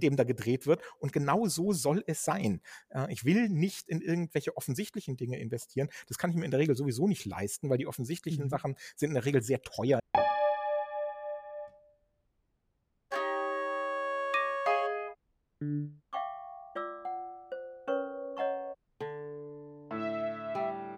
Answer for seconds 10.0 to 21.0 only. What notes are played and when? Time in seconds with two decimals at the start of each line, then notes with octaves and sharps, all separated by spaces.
10.15 D5 G#5
13.12 D#4 F4 G4 C#5
14.34 D6 A#6 D#7
14.66 G#4 D#5 F5 B5
15.61 D3
16.13 E5 F5 G5 C#6 D6
16.75 F4 D5 D6 E6
17.05 F#5
17.52 C5
17.87 C#4 A#4 B4 C#5 C#6
18.37 C#5 D#5 F#5 A#5 C#6
19.00 D3
19.91 A2 E5
20.55 G3